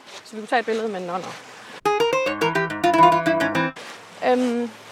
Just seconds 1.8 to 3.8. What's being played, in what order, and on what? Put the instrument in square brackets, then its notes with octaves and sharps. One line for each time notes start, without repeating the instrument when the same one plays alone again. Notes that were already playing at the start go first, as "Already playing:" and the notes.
[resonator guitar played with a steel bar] G#4
A#4
C5
G#2 C#5
E3 A#4
E3 G4
G#2
G2 F4
E4
E3 F4
E3 F4
G2 E4
G#2 C#4
E3 C4